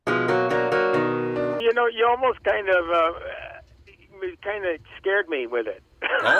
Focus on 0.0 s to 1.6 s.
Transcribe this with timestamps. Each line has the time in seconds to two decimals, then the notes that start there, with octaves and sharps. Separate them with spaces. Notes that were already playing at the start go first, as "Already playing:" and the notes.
0.07 B2 F3 G#3
0.28 F#3 A#3
0.50 F#3 A#3 D4
0.72 F#3 A#3
0.93 B2 D#3
1.36 D4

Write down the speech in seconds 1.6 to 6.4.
You know, you almost kind of uh, kind of scared me with it. Oh,